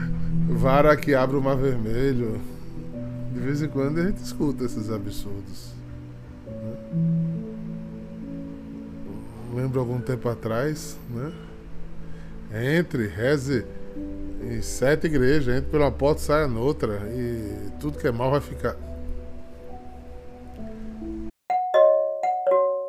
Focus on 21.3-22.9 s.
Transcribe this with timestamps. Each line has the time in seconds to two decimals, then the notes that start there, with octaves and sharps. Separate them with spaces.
21.50 F#5
21.74 F#4 C#5 D#5
22.23 F#5
22.47 F#4 C#5